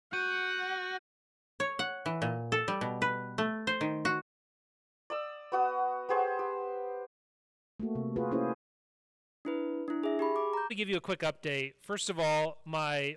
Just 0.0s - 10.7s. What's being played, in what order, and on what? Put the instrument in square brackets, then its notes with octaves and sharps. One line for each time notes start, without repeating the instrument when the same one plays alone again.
[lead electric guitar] F#4 [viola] F#5 [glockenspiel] G6 D#7
[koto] C#5
F#5
E3
A#2
A4
G3
B2
B4
A3
C5
D#3
F#4
[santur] D5 D#6 E6
B3 F#4 D#6
B3 G4 G#4 C5
G4
[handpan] A3 A#3 F#4
C3
F4 F#4 G#4 B4
A#3 C#4 E4 F4 G#4 C5
[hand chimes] D4 E4 B4
D4 E4
G#4 E5
G4 G#4 B5
D6
A#5 G6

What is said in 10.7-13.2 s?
to give you a quick update. First of all, my,